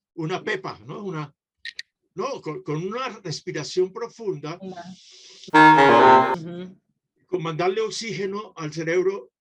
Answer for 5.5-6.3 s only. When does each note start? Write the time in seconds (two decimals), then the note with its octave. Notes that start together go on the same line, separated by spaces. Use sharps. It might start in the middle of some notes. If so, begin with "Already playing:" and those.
5.54 D#3
5.77 C#3
5.89 A#2
6.00 C3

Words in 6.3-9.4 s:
Con mandarle oxígeno al cerebro,